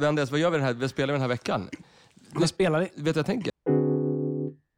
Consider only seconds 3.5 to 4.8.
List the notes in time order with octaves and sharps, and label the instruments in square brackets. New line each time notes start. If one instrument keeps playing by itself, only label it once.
[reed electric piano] D3 C4 D4 F#4 G#4 B4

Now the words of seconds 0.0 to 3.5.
Andreas, vad gör vi den här, vad spelar vi den här veckan? Spelar vi? Vet du jag tänker?